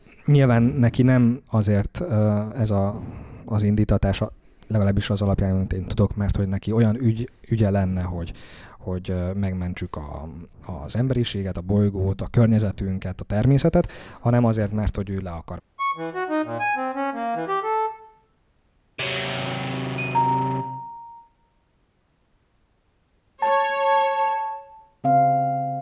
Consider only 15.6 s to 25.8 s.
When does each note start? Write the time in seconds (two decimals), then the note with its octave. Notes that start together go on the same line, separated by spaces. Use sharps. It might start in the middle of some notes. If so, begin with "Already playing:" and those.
15.79 C#6
15.96 E3
16.14 F#4
16.29 D#4
16.44 A#2
16.60 G#5
16.76 C4
16.96 C#4
17.13 A#3
17.35 E3
17.48 G4
17.63 A4
18.99 C3 F#3
19.98 D#7
20.15 A#5
23.42 C#5 A5
25.04 C#3 C4 F5